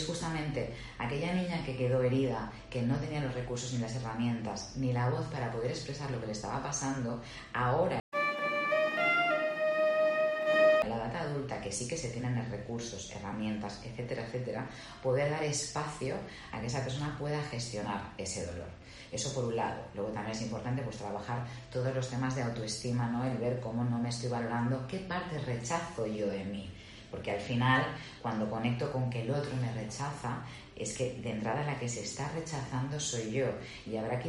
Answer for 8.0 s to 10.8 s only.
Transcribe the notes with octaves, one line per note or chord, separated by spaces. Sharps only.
D5
D5
D#5
F5
D#5
D#5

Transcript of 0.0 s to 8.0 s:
es justamente aquella niña que quedó herida, que no tenía los recursos ni las herramientas, ni la voz para poder expresar lo que le estaba pasando, ahora